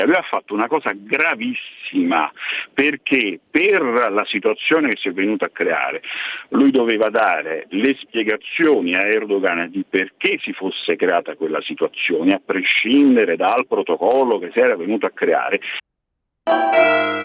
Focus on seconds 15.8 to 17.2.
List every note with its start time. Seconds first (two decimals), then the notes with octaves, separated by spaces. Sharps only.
16.47 E4 C#5 G5
16.73 G#2 F4 A#4 E5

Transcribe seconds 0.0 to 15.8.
Lui ha fatto una cosa gravissima perché per la situazione che si è venuta a creare lui doveva dare le spiegazioni a Erdogan di perché si fosse creata quella situazione, a prescindere dal protocollo che si era venuto a creare